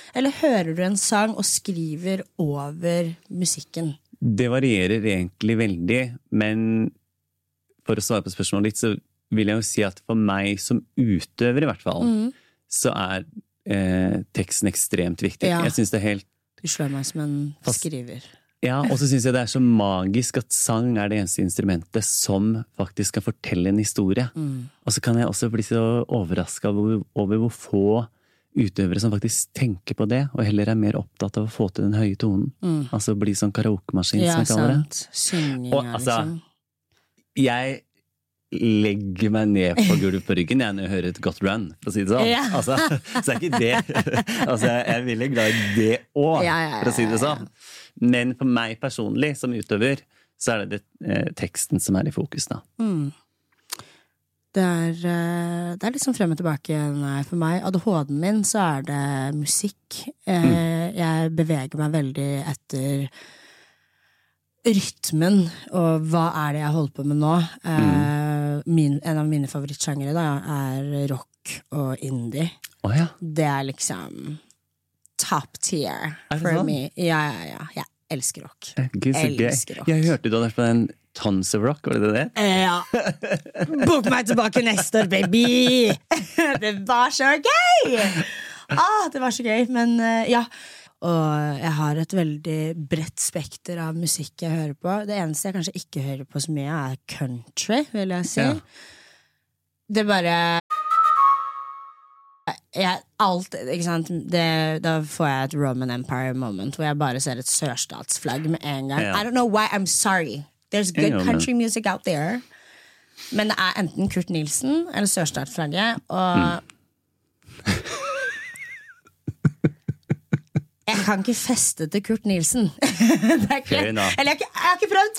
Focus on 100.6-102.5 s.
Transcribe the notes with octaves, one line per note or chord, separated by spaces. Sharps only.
D#6
E6
D#6
C#6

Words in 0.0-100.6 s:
Eller hører du en sang og skriver over musikken? Det varierer egentlig veldig, men for å svare på spørsmålet ditt, så vil jeg jo si at for meg som utøver, i hvert fall, Mm. så er eh, teksten ekstremt viktig. Ja. Jeg synes det er helt Du slår meg som en Fast- skriver. Ja, og så syns jeg det er så magisk at sang er det eneste instrumentet som faktisk skal fortelle en historie. Mm. Og så kan jeg også bli så overraska over, over hvor få utøvere som faktisk tenker på det, og heller er mer opptatt av å få til den høye tonen. Mm. Altså bli sånn karaokemaskin, Ja, som jeg kaller det. sant. Synging, Og, altså, liksom. Jeg legger meg ned på gulvet på ryggen jeg, når jeg hører et godt run, for å si det sånn. Ja. Altså, så er ikke det Altså, jeg er veldig glad i det òg, for å si det sånn. Men for meg personlig, som utøver, så er det, det eh, teksten som er i fokus, da. Mm. Det er, eh, det er litt sånn frem og tilbake nei, for meg. ADHD-en min, så er det musikk. Jeg, Mm. Jeg beveger meg veldig etter rytmen, og hva er det jeg holder på med nå? Eh, Mm. Min, en av mine favorittsjangere da, er rock og indie. Oh, ja. Det er liksom top tier Er for sånn? me. Ja, ja, ja. Jeg elsker rock. Gud, så gøy. Elsker rock. Jeg hørte du hadde vært på den Tons of Rock, var det det? Eh, Ja. Bok meg tilbake neste år, baby! Det var så gøy! Ah, det var så gøy, men eh, ja. Og jeg har et veldig bredt spekter av musikk jeg hører på. Det eneste jeg kanskje ikke hører på så mye, er country, vil jeg si. Ja. Det bare